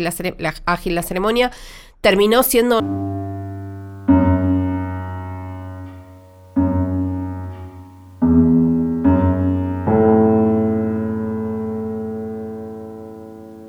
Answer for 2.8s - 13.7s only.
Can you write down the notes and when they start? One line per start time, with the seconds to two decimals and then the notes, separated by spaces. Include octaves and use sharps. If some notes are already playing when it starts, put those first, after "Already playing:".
Already playing: G2
4.08 F#2
6.56 F#2
8.22 E2
9.04 F#2
9.87 A2